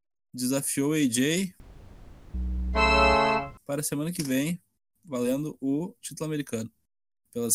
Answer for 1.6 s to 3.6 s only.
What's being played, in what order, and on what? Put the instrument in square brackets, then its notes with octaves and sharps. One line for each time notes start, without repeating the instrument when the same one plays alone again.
[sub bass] B1
[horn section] C#3 [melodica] A3 [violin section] C6 E6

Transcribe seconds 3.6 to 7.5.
para a semana que vem, valendo o título americano pelas